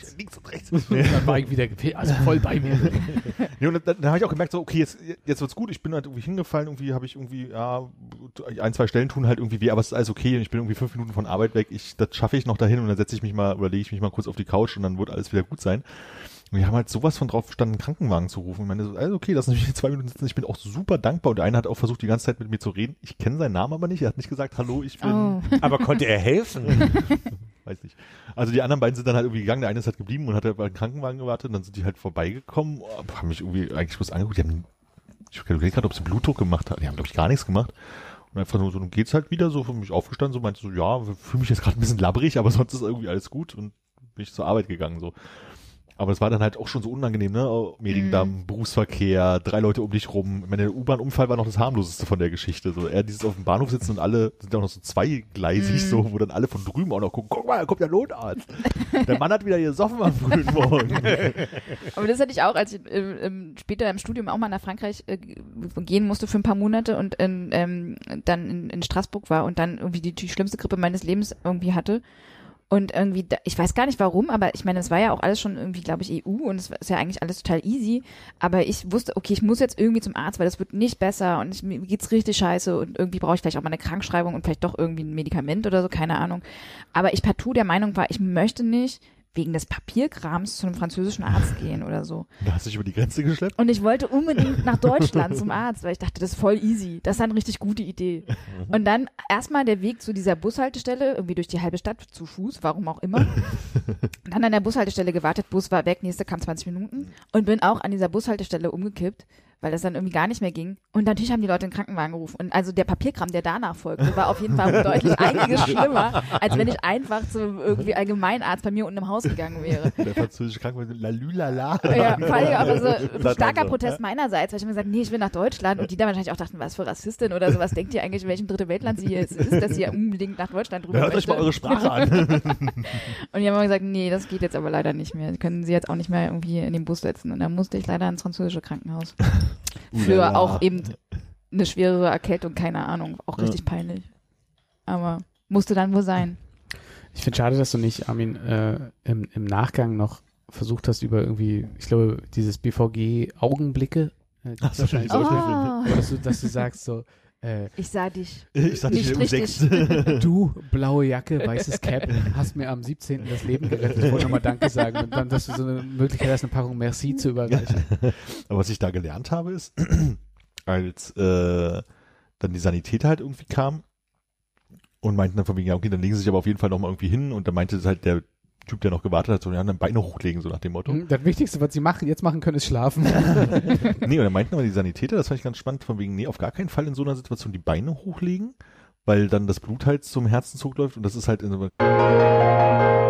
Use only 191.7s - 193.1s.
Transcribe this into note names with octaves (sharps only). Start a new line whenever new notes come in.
A#2 G#4 C5
A#4 D#5
A#3
D#5 G#5
A#2 C5 F5
D#5 G#5
A#3
G#4 C5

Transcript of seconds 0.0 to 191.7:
links und rechts. Und dann war ich wieder also voll bei mir. Nee, und dann, dann habe ich auch gemerkt, so, okay, jetzt, jetzt wird's gut. Ich bin halt irgendwie hingefallen, irgendwie habe ich irgendwie, ja, ein, zwei Stellen tun halt irgendwie weh, aber es ist alles okay. Und ich bin irgendwie fünf Minuten von Arbeit weg. Ich, das schaffe ich noch dahin und dann setze ich mich mal, oder lege ich mich mal kurz auf die Couch und dann wird alles wieder gut sein. Und wir haben halt sowas von drauf verstanden, einen Krankenwagen zu rufen. Ich meine, so, also okay, lass mich zwei Minuten sitzen. Ich bin auch super dankbar. Und der eine hat auch versucht, die ganze Zeit mit mir zu reden. Ich kenne seinen Namen aber nicht. Er hat nicht gesagt, hallo, ich bin, Oh. Aber konnte er helfen? weiß nicht. Also die anderen beiden sind dann halt irgendwie gegangen. Der eine ist halt geblieben und hat halt beim Krankenwagen gewartet. Und dann sind die halt vorbeigekommen, oh, haben mich irgendwie eigentlich bloß angeguckt. Die haben, ich überlege gerade, ob sie Blutdruck gemacht haben. Die haben, glaube ich, gar nichts gemacht. Und einfach nur so, dann geht's halt wieder so für mich aufgestanden, so meinte so, ja, fühle mich jetzt gerade ein bisschen labbrig, aber sonst ist irgendwie alles gut und bin ich zur Arbeit gegangen, so. Aber es war dann halt auch schon so unangenehm, ne? Oh, Mehringdamm, Berufsverkehr, drei Leute um dich rum. Ich meine, der U-Bahn-Unfall war noch das harmloseste von der Geschichte. So, er dieses auf dem Bahnhof sitzen und alle sind auch noch so zweigleisig, so, wo dann alle von drüben auch noch gucken, guck mal, da kommt der Notarzt. der Mann hat wieder gesoffen am frühen Morgen. Aber das hatte ich auch, als ich äh, ähm, später im Studium auch mal nach Frankreich äh, gehen musste für ein paar Monate und in, ähm, dann in, in Straßburg war und dann irgendwie die, die schlimmste Grippe meines Lebens irgendwie hatte. Und irgendwie, ich weiß gar nicht warum, aber ich meine, es war ja auch alles schon irgendwie, glaube ich, EU und es ist ja eigentlich alles total easy. Aber ich wusste, okay, ich muss jetzt irgendwie zum Arzt, weil das wird nicht besser und ich, mir geht's richtig scheiße und irgendwie brauche ich vielleicht auch mal eine Krankschreibung und vielleicht doch irgendwie ein Medikament oder so, keine Ahnung. Aber ich partout der Meinung war, ich möchte nicht wegen des Papierkrams zu einem französischen Arzt gehen oder so. da hast du dich über die Grenze geschleppt. Und ich wollte unbedingt nach Deutschland zum Arzt, weil ich dachte, das ist voll easy. Das ist eine richtig gute Idee. Und dann erstmal der Weg zu dieser Bushaltestelle, irgendwie durch die halbe Stadt zu Fuß, warum auch immer. Und dann an der Bushaltestelle gewartet, Bus war weg, nächste kam 20 Minuten und bin auch an dieser Bushaltestelle umgekippt, weil das dann irgendwie gar nicht mehr ging. Und natürlich haben die Leute den Krankenwagen gerufen. Und also der Papierkram, der danach folgte, war auf jeden Fall deutlich einiges schlimmer, als wenn ich einfach zum irgendwie Allgemeinarzt bei mir unten im Haus gegangen wäre. Der französische Krankenwagen, la lulala. Ja, vor allem auch so man starker Protest meinerseits, weil ich immer gesagt, nee, ich will nach Deutschland und die dann wahrscheinlich auch dachten, was für Rassistin oder sowas, denkt ihr eigentlich, in welchem dritte Weltland sie jetzt ist, dass sie ja unbedingt nach Deutschland rüber Hört euch möchte? mal eure Sprache an. Und die haben immer gesagt, nee, das geht jetzt aber leider nicht mehr. Können sie jetzt auch nicht mehr irgendwie in den Bus setzen. Und dann musste ich leider ins französische Krankenhaus. Für Ulala. auch eben eine schwerere Erkältung, keine Ahnung. Auch richtig peinlich. Aber musste dann wohl sein. Ich finde schade, dass du nicht, Armin, äh, im, im Nachgang noch versucht hast, über irgendwie, ich glaube, dieses BVG Augenblicke, äh, so, wahrscheinlich auch, Oh. dass du, dass du sagst so, äh, Ich sah dich. Ich Nicht dir um sechs. du, blaue Jacke, weißes Cap, hast mir am 17. das Leben gerettet. Ich wollte nochmal Danke sagen. Und dann, dass du so eine Möglichkeit hast, eine Packung Merci zu überreichen. Aber was ich da gelernt habe, ist, als äh, dann die Sanitäter halt irgendwie kamen und meinten dann von wegen, ja, okay, dann legen sie sich aber auf jeden Fall nochmal irgendwie hin und dann meinte es halt der Typ, der noch gewartet hat, so, ja, dann Beine hochlegen, so nach dem Motto. Das Wichtigste, was sie machen, jetzt machen können, ist schlafen. nee, und dann meinten aber die Sanitäter, das fand ich ganz spannend, von wegen, nee, auf gar keinen Fall in so einer Situation die Beine hochlegen, weil dann das Blut halt zum Herzen läuft und das ist halt in so einer